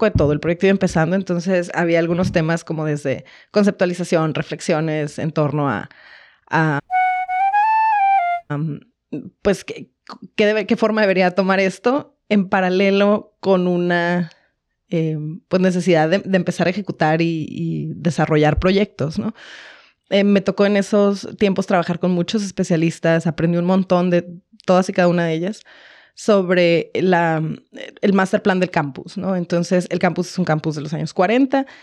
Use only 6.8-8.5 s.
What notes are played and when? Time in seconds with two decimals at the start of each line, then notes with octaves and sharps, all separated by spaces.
6.91 F#5
7.28 F#5
7.40 G5
7.52 G#5
7.63 A5
7.92 G#5
7.99 G5
8.18 F5